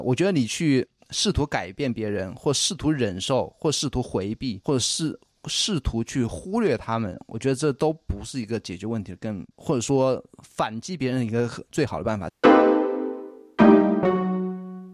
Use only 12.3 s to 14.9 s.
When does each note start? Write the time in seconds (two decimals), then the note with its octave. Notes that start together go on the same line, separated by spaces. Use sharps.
12.44 A#3 C4 D#4 G4 A4 B4
13.59 G3 A3 A#3 D#4 E4 G4
14.03 F#3 F#4